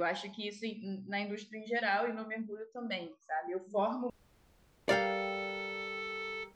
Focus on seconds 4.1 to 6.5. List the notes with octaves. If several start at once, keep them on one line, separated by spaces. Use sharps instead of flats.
G3 G4 A4 A#4 D5 F5 G5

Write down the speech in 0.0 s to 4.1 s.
acho que isso na indústria em geral e no mergulho também, sabe? Eu formo